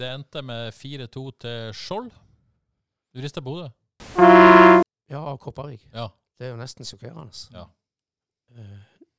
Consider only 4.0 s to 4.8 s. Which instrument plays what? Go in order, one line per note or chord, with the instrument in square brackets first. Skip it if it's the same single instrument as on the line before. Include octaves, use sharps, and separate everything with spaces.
[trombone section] F#3 E4 F4